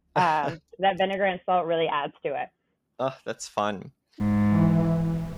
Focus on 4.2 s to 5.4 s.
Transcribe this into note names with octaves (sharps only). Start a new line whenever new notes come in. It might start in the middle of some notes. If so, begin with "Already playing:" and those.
Already playing: G#2
E3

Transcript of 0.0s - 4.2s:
Um, that vinegar and salt really adds to it. Oh, that's fun.